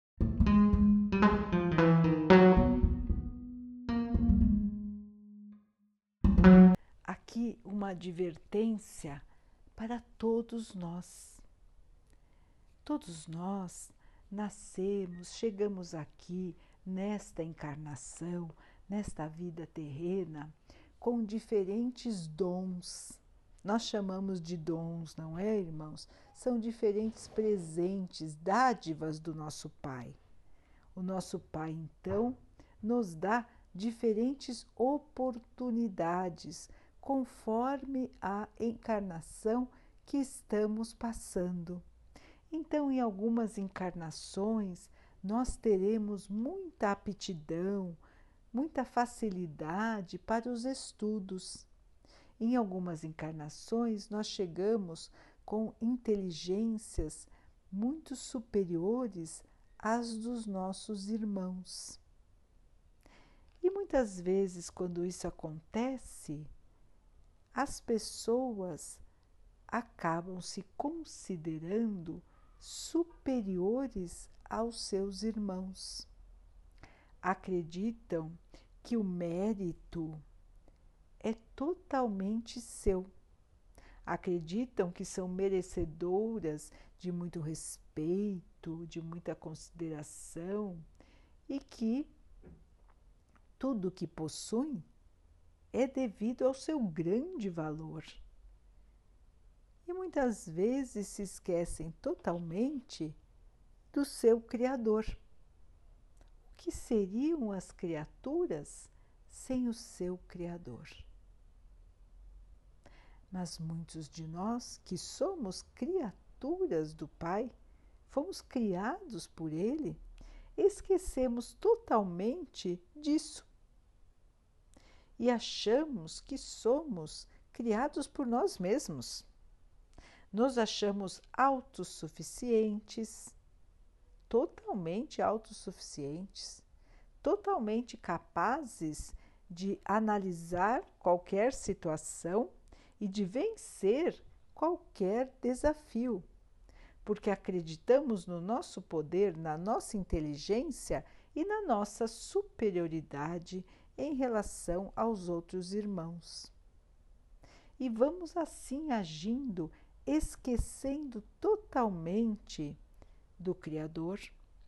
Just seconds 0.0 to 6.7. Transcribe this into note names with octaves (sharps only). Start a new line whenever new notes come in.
A3
A3
G#3
G#3
G3
G#3
G3
F3
D#3
E3
D#3
F#3
B3
B3
B3
A#3
A#3
G3
G#3
G3
F3
F#3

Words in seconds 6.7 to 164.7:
aqui uma advertência para todos nós. Todos nós nascemos, chegamos aqui nesta encarnação, nesta vida terrena, com diferentes dons. Nós chamamos de dons, não é, irmãos? São diferentes presentes, dádivas do nosso Pai. O nosso Pai, então, nos dá diferentes oportunidades conforme a encarnação que estamos passando. Então, em algumas encarnações, nós teremos muita aptidão, muita facilidade para os estudos. Em algumas encarnações, nós chegamos com inteligências muito superiores às dos nossos irmãos. E muitas vezes, quando isso acontece, as pessoas acabam se considerando superiores aos seus irmãos acreditam que o mérito é totalmente seu. acreditam que são merecedoras de muito respeito, de muita consideração e que tudo que possuem é devido ao seu grande valor. E muitas vezes se esquecem totalmente do seu Criador. Que seriam as criaturas sem o seu Criador? Mas muitos de nós que somos criaturas do Pai, fomos criados por Ele, esquecemos totalmente disso e achamos que somos criados por nós mesmos. Nos achamos autossuficientes, totalmente autossuficientes, totalmente capazes de analisar qualquer situação e de vencer qualquer desafio, porque acreditamos no nosso poder, na nossa inteligência e na nossa superioridade em relação aos outros irmãos. E vamos assim agindo, esquecendo totalmente do Criador,